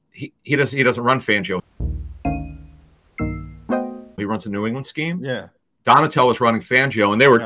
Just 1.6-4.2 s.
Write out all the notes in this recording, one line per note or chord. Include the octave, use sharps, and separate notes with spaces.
A#1 D#2
G#1 D2 D#3 C#4 F5 D#7
B1 G2 D#3 A#3 E6 C7
A3 B3 F#4 C5 D#5 G5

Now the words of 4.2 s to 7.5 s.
He runs a New England scheme. Yeah. Donatell was running Fangio, and they were Yeah.